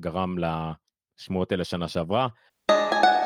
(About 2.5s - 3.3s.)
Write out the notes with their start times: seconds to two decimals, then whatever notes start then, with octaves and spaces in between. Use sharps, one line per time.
2.69 G#3 D4 D#5
2.92 G#5
3.03 F#5